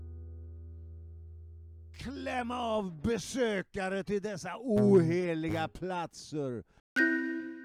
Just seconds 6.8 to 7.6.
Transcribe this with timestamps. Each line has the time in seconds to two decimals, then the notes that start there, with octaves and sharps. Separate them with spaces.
6.96 C4 E4 F#6 G6 A#6